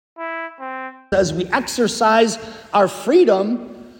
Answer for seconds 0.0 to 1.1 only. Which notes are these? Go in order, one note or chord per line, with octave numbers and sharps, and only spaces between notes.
E4
C4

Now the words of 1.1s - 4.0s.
as we exercise our freedom,